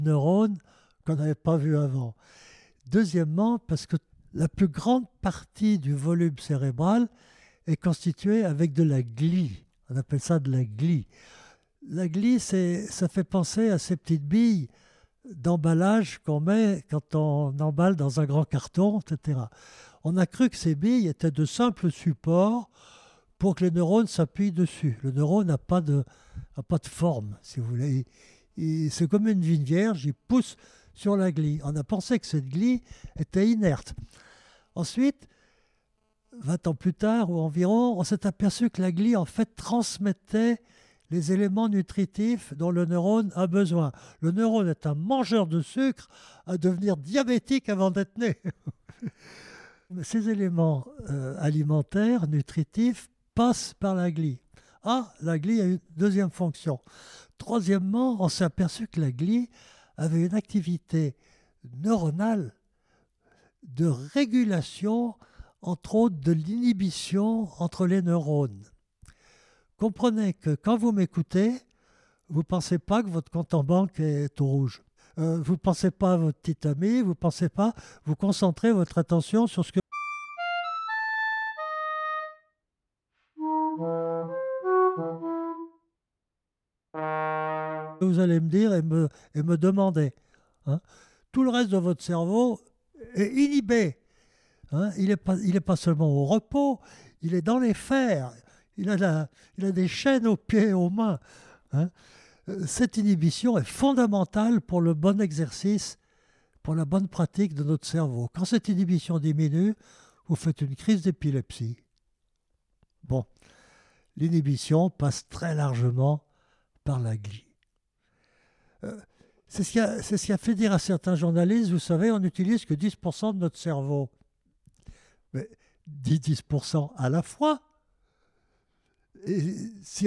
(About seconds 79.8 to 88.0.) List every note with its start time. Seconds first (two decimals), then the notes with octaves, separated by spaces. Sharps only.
79.93 D6
80.38 F5
80.64 E6
80.89 A5
81.58 D#5
83.38 D#4
83.77 E3
84.27 C5
84.62 F#4
84.96 E3
85.19 E4
86.96 D#3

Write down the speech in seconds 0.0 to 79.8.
neurones qu'on n'avait pas vues avant. Deuxièmement, parce que la plus grande partie du volume cérébral est constituée avec de la glie. On appelle ça de la glie. La glie, ça fait penser à ces petites billes d'emballage qu'on met quand on emballe dans un grand carton, etc. On a cru que ces billes étaient de simples supports pour que les neurones s'appuient dessus. Le neurone n'a pas de, pas de forme, si vous voulez. C'est comme une vigne vierge, il pousse sur la glie. On a pensé que cette glie était inerte. Ensuite, 20 ans plus tard ou environ, on s'est aperçu que la glie en fait transmettait les éléments nutritifs dont le neurone a besoin. Le neurone est un mangeur de sucre à devenir diabétique avant d'être né. Ces éléments euh, alimentaires, nutritifs, passent par la glie. Ah, la glie a une deuxième fonction. Troisièmement, on s'est aperçu que la glie avait une activité neuronale de régulation, entre autres de l'inhibition entre les neurones comprenez que quand vous m'écoutez, vous ne pensez pas que votre compte en banque est au rouge. Euh, vous ne pensez pas à votre petit ami, vous ne pensez pas, vous concentrez votre attention sur ce que